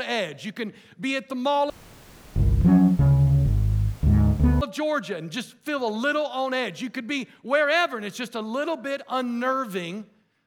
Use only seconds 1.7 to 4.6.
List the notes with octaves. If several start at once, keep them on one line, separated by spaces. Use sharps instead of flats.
G1 C2
F3 F#3 A#3 C#4
D2 C#3
G#1
D2 G#2
D2 B3